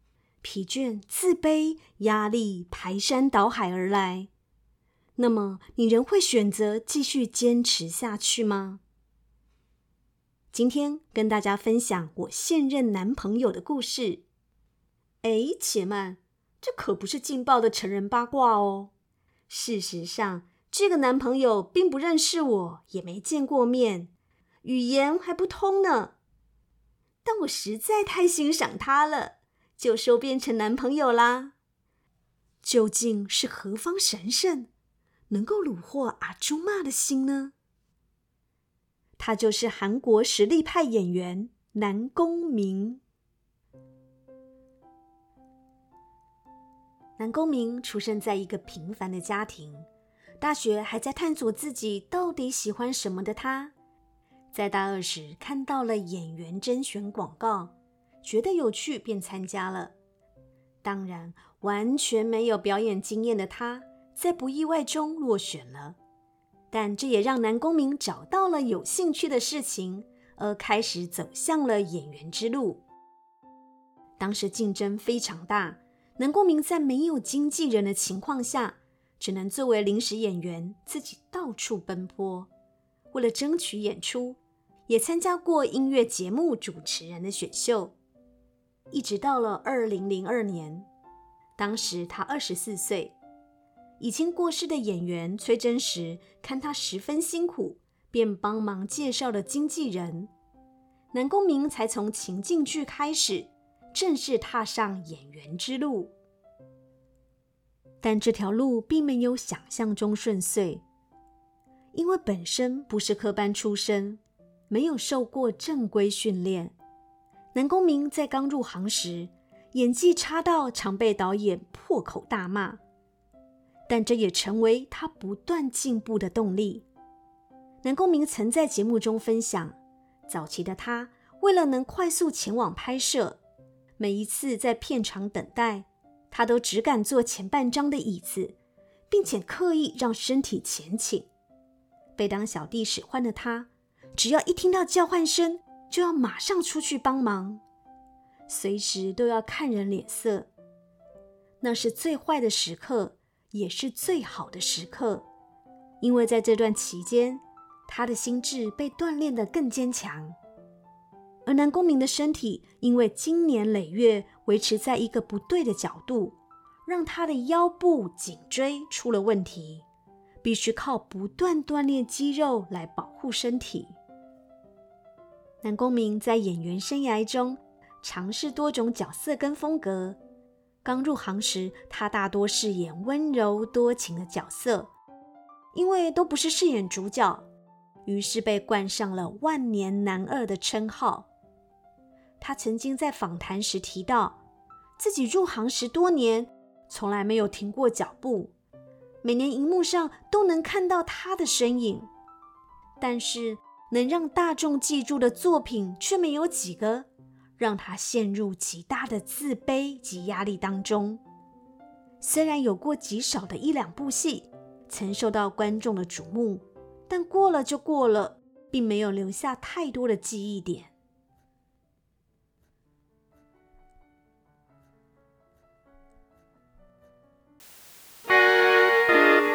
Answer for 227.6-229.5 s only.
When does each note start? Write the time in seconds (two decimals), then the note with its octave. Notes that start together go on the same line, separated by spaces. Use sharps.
228.30 F#4 A#4 D5 F#5 G#5 C#6 A#6 C7
229.09 D4 F4 G#4 D#5